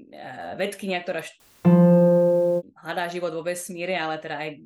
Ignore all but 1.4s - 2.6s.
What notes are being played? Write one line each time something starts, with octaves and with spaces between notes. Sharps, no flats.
F3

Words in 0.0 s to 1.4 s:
vedkynia, ktorá